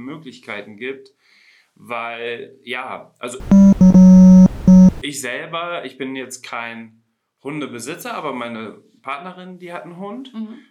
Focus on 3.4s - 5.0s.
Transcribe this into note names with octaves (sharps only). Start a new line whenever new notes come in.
G3
F#3
F#3
F#3